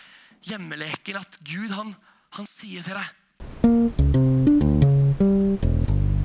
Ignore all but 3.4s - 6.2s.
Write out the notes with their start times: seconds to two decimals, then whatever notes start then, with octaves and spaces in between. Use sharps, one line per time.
3.64 A#3
3.99 C#2
4.14 C3
4.47 D4
4.61 D2
4.82 C#3
5.20 G3
5.62 E1
5.88 G1